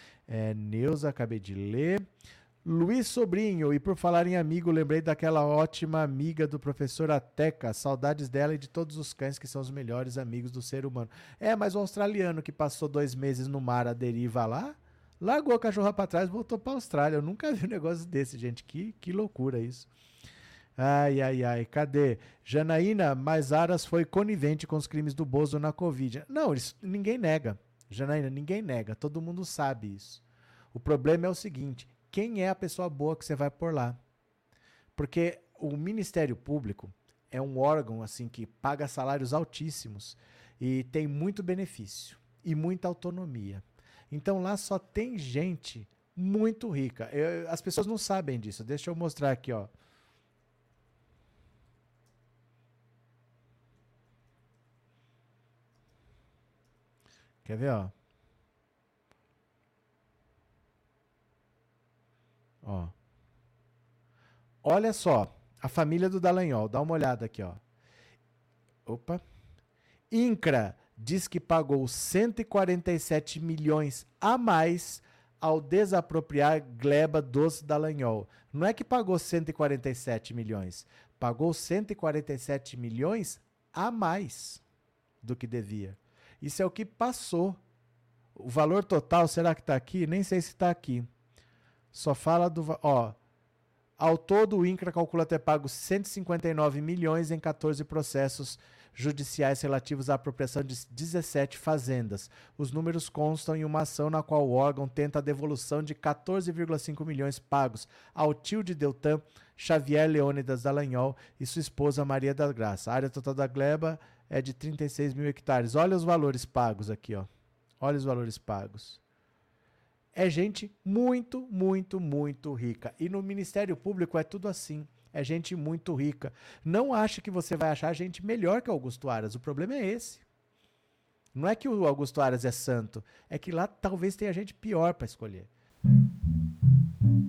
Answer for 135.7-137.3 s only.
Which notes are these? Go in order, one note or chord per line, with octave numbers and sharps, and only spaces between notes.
C3 F3 G#3
E2 E3 A#3
F2 C3 E3
A#2 G3 C#4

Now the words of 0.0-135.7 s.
É, Neuza, acabei de ler. Luiz Sobrinho, e por falar em amigo, lembrei daquela ótima amiga do professor Ateca, saudades dela e de todos os cães que são os melhores amigos do ser humano. É, mas o australiano que passou dois meses no mar à deriva lá, largou a cachorra para trás e voltou para Austrália. Eu nunca vi um negócio desse, gente. Que, que loucura isso. Ai, ai, ai, cadê? Janaína, mas Aras foi conivente com os crimes do Bozo na Covid. Não, isso, ninguém nega. Janaína, ninguém nega. Todo mundo sabe isso. O problema é o seguinte: quem é a pessoa boa que você vai por lá. Porque o Ministério Público é um órgão assim que paga salários altíssimos e tem muito benefício e muita autonomia. Então lá só tem gente muito rica. Eu, as pessoas não sabem disso. Deixa eu mostrar aqui, ó. Quer ver, ó? Ó. Olha só, a família do Dallagnol, dá uma olhada aqui, ó. Opa. INCRA diz que pagou 147 milhões a mais ao desapropriar gleba dos Dallagnol. Não é que pagou 147 milhões, pagou 147 milhões a mais do que devia. Isso é o que passou. O valor total, será que está aqui? Nem sei se está aqui. Só fala do. Ó, ao todo, o INCRA calcula ter pago 159 milhões em 14 processos judiciais relativos à apropriação de 17 fazendas. Os números constam em uma ação na qual o órgão tenta a devolução de 14,5 milhões pagos ao tio de Deltan, Xavier Leônidas Dallagnol, e sua esposa Maria da Graça. A área total da gleba é de 36 mil hectares. Olha os valores pagos aqui, ó. Olha os valores pagos é gente muito, muito, muito rica. E no Ministério Público é tudo assim. É gente muito rica. Não ache que você vai achar gente melhor que Augusto Aras. O problema é esse. Não é que o Augusto Aras é santo. É que lá talvez tenha gente pior para escolher.